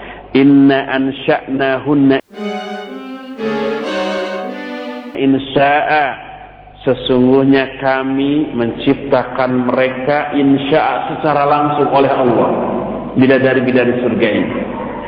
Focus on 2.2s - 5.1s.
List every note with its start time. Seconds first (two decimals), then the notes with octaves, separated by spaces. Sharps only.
2.34 G3 G#3 F#5
2.89 C4
3.39 D3 A3 A#3 C#4 D4 G#4
3.85 G3 D#4 F#4 C5 C#5 F#5
4.46 B3 D4